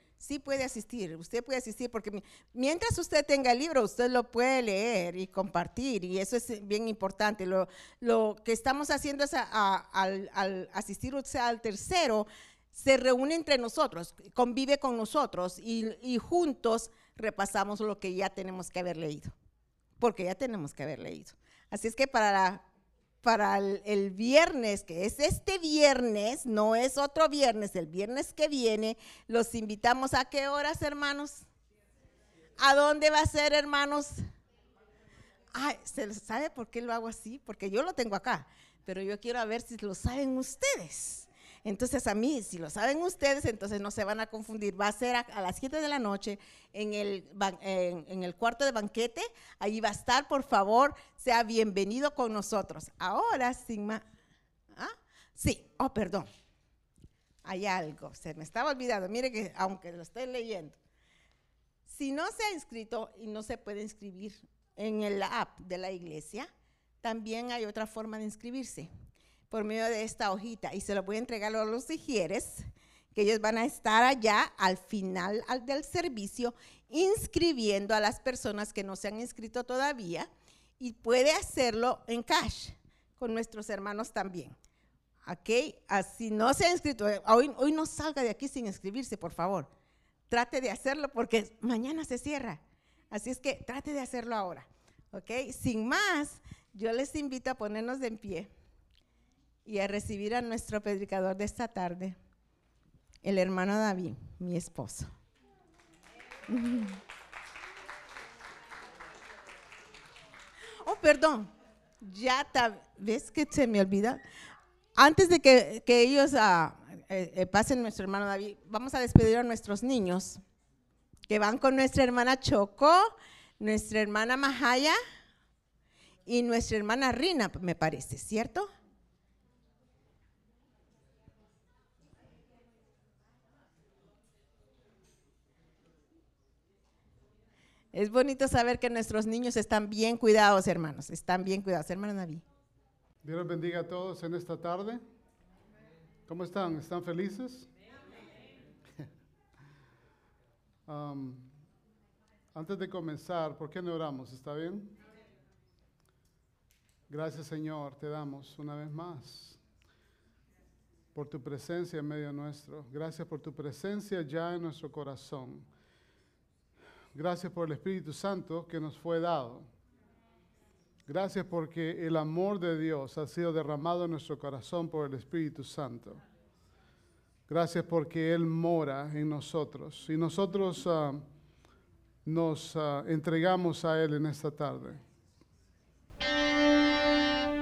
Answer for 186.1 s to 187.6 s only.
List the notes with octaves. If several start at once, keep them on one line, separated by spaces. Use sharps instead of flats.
C4 D4